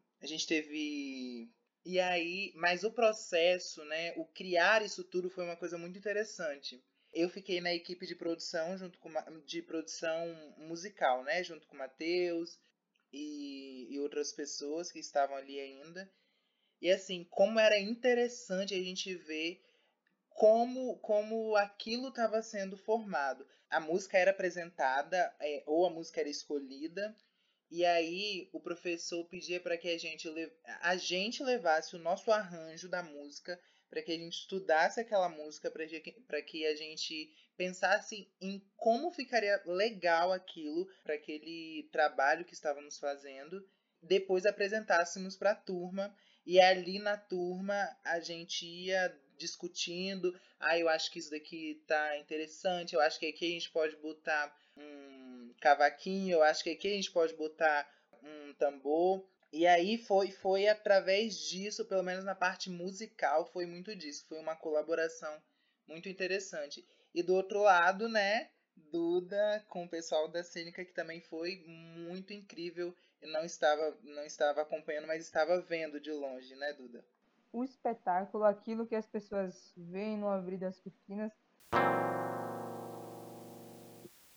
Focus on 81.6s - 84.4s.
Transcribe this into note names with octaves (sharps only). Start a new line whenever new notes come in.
A#2 E3 F#3 C4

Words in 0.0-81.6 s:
a gente teve. E aí, mas o processo, né, o criar isso tudo foi uma coisa muito interessante. Eu fiquei na equipe de produção junto com de produção musical, né, junto com o Matheus e, e outras pessoas que estavam ali ainda. E assim, como era interessante a gente ver como, como aquilo estava sendo formado. A música era apresentada, é, ou a música era escolhida, e aí o professor pedia para que a gente, a gente levasse o nosso arranjo da música, para que a gente estudasse aquela música, para que a gente pensasse em como ficaria legal aquilo para aquele trabalho que estávamos fazendo, depois apresentássemos para a turma e ali na turma a gente ia discutindo, ah, eu acho que isso daqui tá interessante, eu acho que aqui a gente pode botar um cavaquinho, eu acho que aqui a gente pode botar um tambor. E aí foi foi através disso, pelo menos na parte musical, foi muito disso, foi uma colaboração muito interessante. E do outro lado, né, Duda com o pessoal da cênica que também foi muito incrível. Eu não estava não estava acompanhando, mas estava vendo de longe, né, Duda? O espetáculo, aquilo que as pessoas veem no abrir das cortinas,